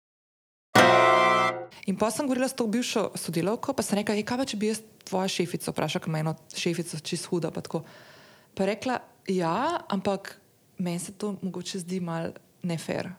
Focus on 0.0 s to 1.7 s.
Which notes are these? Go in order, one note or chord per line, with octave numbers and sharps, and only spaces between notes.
B1 F3 F#4 E5 C6 D6